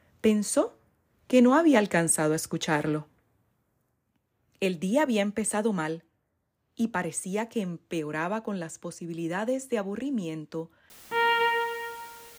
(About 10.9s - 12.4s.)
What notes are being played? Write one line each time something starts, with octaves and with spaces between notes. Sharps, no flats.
A#4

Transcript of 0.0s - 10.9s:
pensó que no había alcanzado a escucharlo. El día había empezado mal y parecía que empeoraba con las posibilidades de aburrimiento